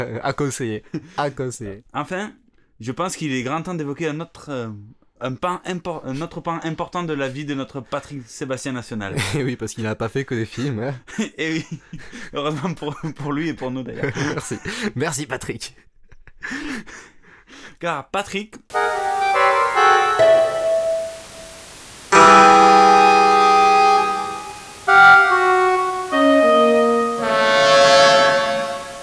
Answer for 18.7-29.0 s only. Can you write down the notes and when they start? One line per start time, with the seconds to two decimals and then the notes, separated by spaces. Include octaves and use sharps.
18.74 G#4 A#4 D#5 F#5
18.94 G4
19.20 G5 D6
19.35 G4 B4 C#5 D5 C6 E6
19.51 A#4 C6
19.76 F#4 G#4 A4 G5 E6 F#6
20.19 D5 E5
22.13 E3 G3 G4 G#4 G#5
24.88 G4 F5 F#5
25.31 F#4
26.13 C#4 D#5
26.43 A#3
27.23 A3 C#5 F5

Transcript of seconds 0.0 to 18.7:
à conseiller. À conseiller. Enfin, je pense qu'il est grand temps d'évoquer un autre, euh, un, pan impor- un autre pan important de la vie de notre Patrick Sébastien National. Et oui, parce qu'il n'a pas fait que des films. hein. et oui, heureusement pour, pour lui et pour nous d'ailleurs. Merci. Merci Patrick. Car Patrick